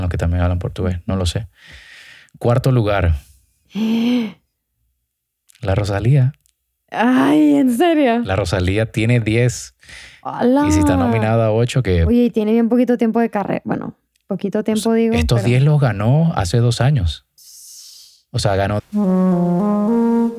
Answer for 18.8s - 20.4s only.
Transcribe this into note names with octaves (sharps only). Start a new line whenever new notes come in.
G#3
F#3
F3
G#3
A#3